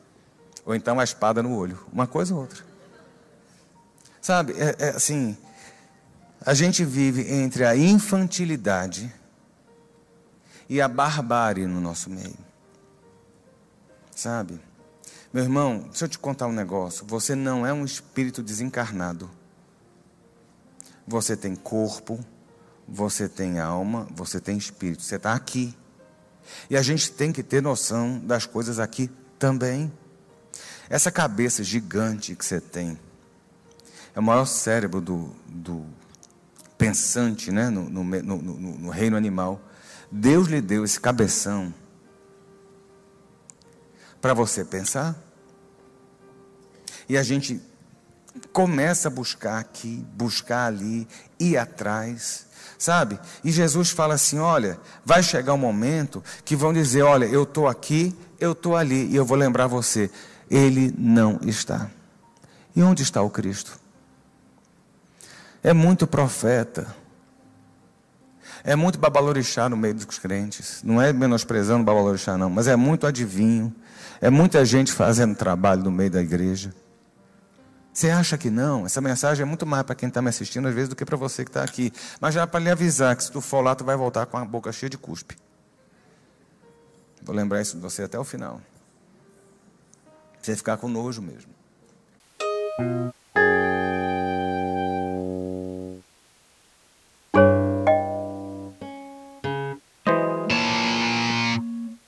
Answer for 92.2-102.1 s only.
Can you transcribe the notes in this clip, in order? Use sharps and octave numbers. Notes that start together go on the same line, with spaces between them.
G#4 D#5
B2 F4
F#2 G#4 G5 G#6 A6
G2 D4 E4 G#4 C#5
D#5 G5
C#4
C#3
E3 F#3 G#3 C5 D#5
A#2 A#3 C#5 A5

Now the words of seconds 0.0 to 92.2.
Ou então a espada no olho. Uma coisa ou outra. Sabe, é, é assim a gente vive entre a infantilidade e a barbárie no nosso meio. Sabe? Meu irmão, deixa eu te contar um negócio. Você não é um espírito desencarnado. Você tem corpo, você tem alma, você tem espírito. Você está aqui. E a gente tem que ter noção das coisas aqui também. Essa cabeça gigante que você tem é o maior cérebro do, do pensante né, no, no, no, no reino animal. Deus lhe deu esse cabeção para você pensar. E a gente começa a buscar aqui, buscar ali, ir atrás, sabe? E Jesus fala assim: olha, vai chegar um momento que vão dizer: olha, eu estou aqui, eu estou ali, e eu vou lembrar você, ele não está. E onde está o Cristo? É muito profeta. É muito babalorixá no meio dos crentes. Não é menosprezando babalorixá, não, mas é muito adivinho. É muita gente fazendo trabalho no meio da igreja. Você acha que não? Essa mensagem é muito mais para quem está me assistindo, às vezes, do que para você que está aqui. Mas já para lhe avisar que se tu for lá, tu vai voltar com a boca cheia de cuspe. Vou lembrar isso de você até o final. Você ficar com nojo mesmo.